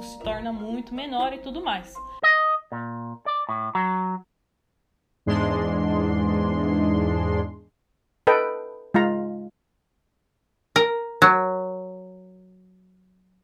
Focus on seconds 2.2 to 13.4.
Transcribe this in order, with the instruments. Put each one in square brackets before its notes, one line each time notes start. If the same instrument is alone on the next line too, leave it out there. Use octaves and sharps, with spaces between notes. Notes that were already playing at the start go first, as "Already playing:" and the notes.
[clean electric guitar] D#5
A#2
D5
A2
F#3
[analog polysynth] E2 G#2 G#3 D4 C6
[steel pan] A4 B4 D#5 G5
G#3 F4 F5 A#5
[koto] A#4
F#3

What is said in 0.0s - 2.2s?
se torna muito menor e tudo mais.